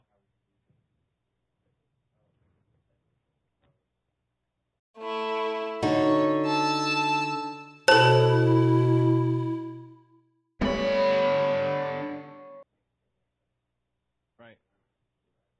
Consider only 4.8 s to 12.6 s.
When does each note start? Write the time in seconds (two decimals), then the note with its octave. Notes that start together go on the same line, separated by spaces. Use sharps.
4.98 A3 E4
5.83 D3 D#4 F#4 C#5
6.46 A5 E6
7.88 B2 E4 A4 C5 A5
10.61 D3 G3 A3 B3 C#5 G#5 B5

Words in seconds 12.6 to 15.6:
Right.